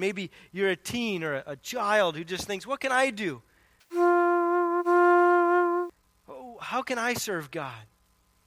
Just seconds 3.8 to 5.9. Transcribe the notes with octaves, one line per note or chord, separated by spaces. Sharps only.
F4
F4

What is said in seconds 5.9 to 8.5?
Oh, how can I serve God?